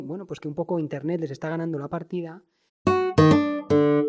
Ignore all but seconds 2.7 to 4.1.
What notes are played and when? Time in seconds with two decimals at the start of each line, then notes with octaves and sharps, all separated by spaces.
2.87 F#4
3.18 D#3
3.31 D4
3.70 D3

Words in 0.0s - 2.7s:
bueno, pues que un poco Internet les está ganando la partida,